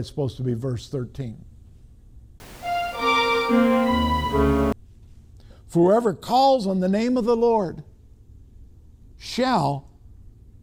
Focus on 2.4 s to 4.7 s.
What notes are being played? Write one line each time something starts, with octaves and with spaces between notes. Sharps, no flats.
F5
C4 A#4 D6
A#3 C4
D#2 B5
D2 C#3 A3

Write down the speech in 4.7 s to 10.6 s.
For whoever calls on the name of the Lord shall